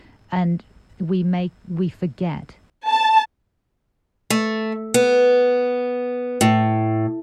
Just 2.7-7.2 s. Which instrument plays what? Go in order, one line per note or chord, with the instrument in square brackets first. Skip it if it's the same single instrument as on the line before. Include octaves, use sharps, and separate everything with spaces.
[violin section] A5
[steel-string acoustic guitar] A3
B3
A2